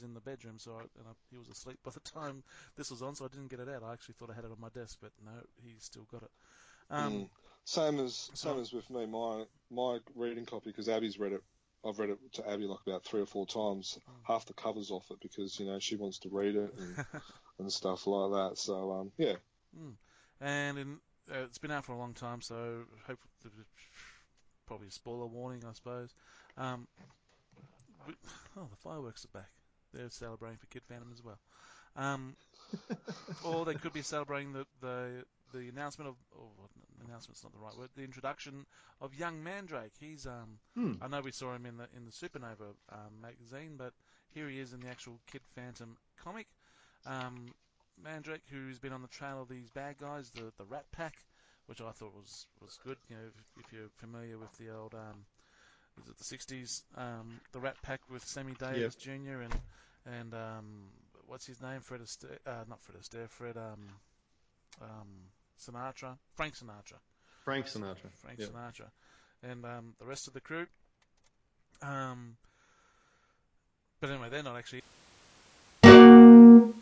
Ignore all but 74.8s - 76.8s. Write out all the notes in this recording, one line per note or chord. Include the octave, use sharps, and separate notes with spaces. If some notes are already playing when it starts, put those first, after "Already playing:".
A#3 F#4 D5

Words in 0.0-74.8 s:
in the bedroom. So I, and I, he was asleep by the time this was on, so I didn't get it out. I actually thought I had it on my desk, but no, he's still got it. Um, Mm. Same as same So- as with me. My my reading copy because Abby's read it I've read it to Abby like about three or four times. Half the covers off it because you know she wants to read it and, and stuff like that. So um, yeah, And in, uh, it's been out for a long time, so hope probably a spoiler warning, I suppose. Um, we, oh, the fireworks are back. They're celebrating for Kid Phantom as well. Um, or they could be celebrating the, the the announcement of oh, announcement's not the right word. The introduction of young Mandrake. He's um I know we saw him in the in the Supernova um, magazine, but here he is in the actual Kid Phantom comic. Um, Mandrake, who's been on the trail of these bad guys, the the Rat Pack, which I thought was was good. You know, if, if you're familiar with the old um, was it the '60s, um, the Rat Pack with Sammy Davis Jr. and and um, what's his name, Fred Astaire, uh, not Fred Astaire, Fred um, um, Sinatra, Frank Sinatra. Frank Sinatra. Frank Yep. Sinatra, and um, the rest of the crew. Um, but anyway, they're not actually